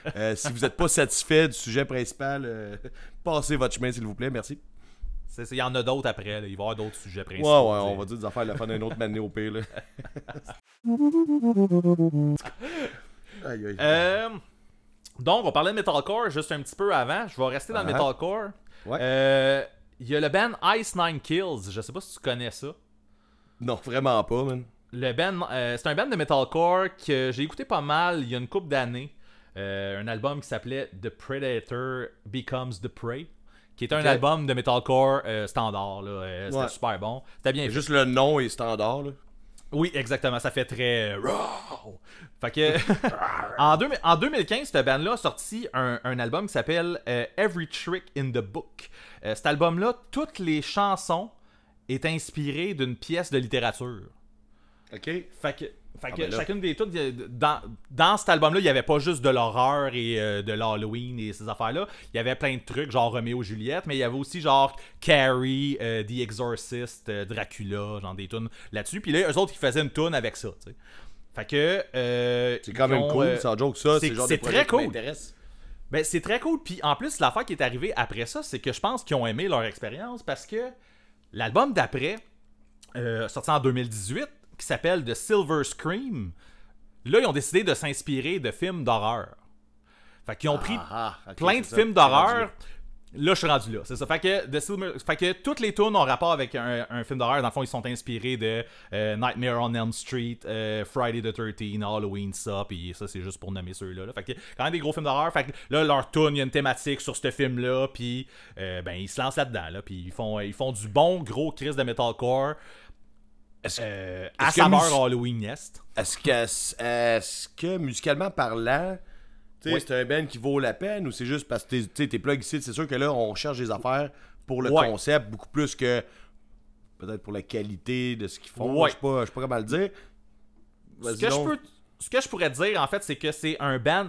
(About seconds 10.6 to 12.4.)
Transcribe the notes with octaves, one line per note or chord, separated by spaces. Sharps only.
A#3
D4
E4
D4
A#3
G3
F3
F3
E3
D3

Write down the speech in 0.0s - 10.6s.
Euh, si vous n'êtes pas satisfait du sujet principal, euh, passez votre chemin, s'il vous plaît, merci. Il y en a d'autres après. là. Il va y avoir d'autres sujets Ouais, principaux. ouais, tu sais. on va dire des affaires la fin d'une autre année au pire.